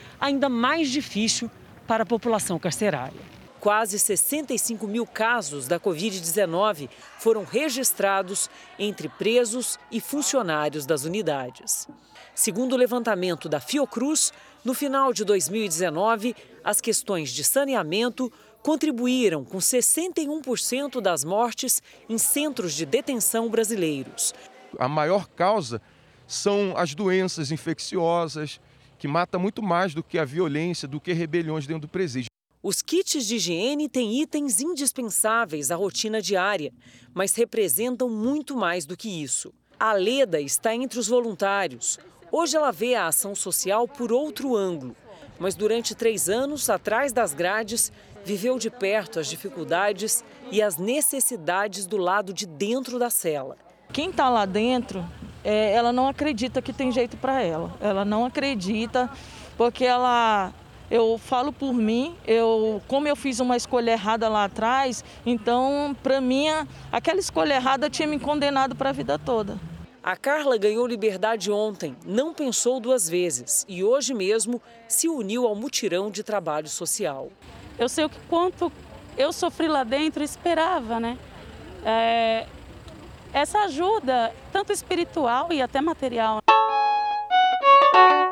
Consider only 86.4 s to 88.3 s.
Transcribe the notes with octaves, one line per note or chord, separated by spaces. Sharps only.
A4 C#5
G#5
F#5
C#5
D5
F#4 A4 C#5
D4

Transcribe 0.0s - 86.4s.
ainda mais difícil para a população carcerária quase 65 mil casos da Covid-19 foram registrados entre presos e funcionários das unidades. Segundo o levantamento da Fiocruz, no final de 2019, as questões de saneamento contribuíram com 61% das mortes em centros de detenção brasileiros. A maior causa são as doenças infecciosas, que mata muito mais do que a violência, do que rebeliões dentro do presídio. Os kits de higiene têm itens indispensáveis à rotina diária, mas representam muito mais do que isso. A Leda está entre os voluntários. Hoje ela vê a ação social por outro ângulo, mas durante três anos, atrás das grades, viveu de perto as dificuldades e as necessidades do lado de dentro da cela. Quem está lá dentro, é, ela não acredita que tem jeito para ela. Ela não acredita porque ela eu falo por mim, eu, como eu fiz uma escolha errada lá atrás, então, para mim, aquela escolha errada tinha me condenado para a vida toda. A Carla ganhou liberdade ontem, não pensou duas vezes e hoje mesmo se uniu ao mutirão de trabalho social. Eu sei o que quanto eu sofri lá dentro, esperava, né? É, essa ajuda, tanto espiritual e até material,